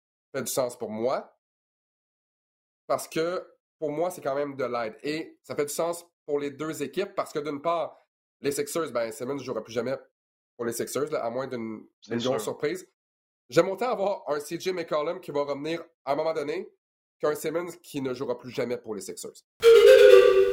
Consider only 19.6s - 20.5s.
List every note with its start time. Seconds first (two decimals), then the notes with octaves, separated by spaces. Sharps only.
19.63 A#4
19.75 G#4
19.86 C5
19.97 B4
20.09 G4